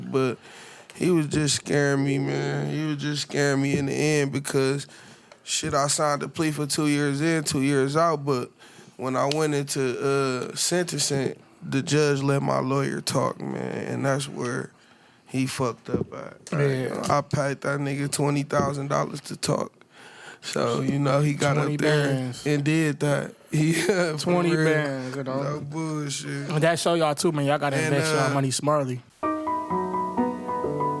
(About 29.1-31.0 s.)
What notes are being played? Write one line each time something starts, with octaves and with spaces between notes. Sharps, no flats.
D#4 D6
B5
F#3 B5
B5
B3 A#5
B5
D3
B5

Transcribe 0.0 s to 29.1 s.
but he was just scaring me, man. He was just scaring me in the end because shit, I signed a plea for two years in, two years out, but when I went into uh, sentencing, the judge let my lawyer talk, man, and that's where he fucked up. Like, Yeah. I paid that nigga twenty thousand dollars to talk. So, you know, he got up there bands. and did that. Yeah, for 20 real. bands, you know. No bullshit. And that show y'all too, man. Y'all gotta And, invest uh, y'all money smartly.